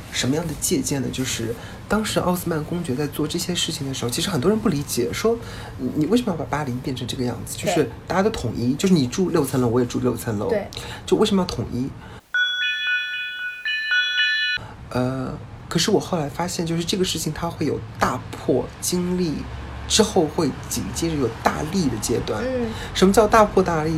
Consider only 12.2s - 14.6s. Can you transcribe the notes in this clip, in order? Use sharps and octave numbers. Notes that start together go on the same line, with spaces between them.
F#6
A6 D#7 F#7
F#6
A6 D#7 F#7
F#6
A6 D#7 F#7
F#6
A6 D#7 F#7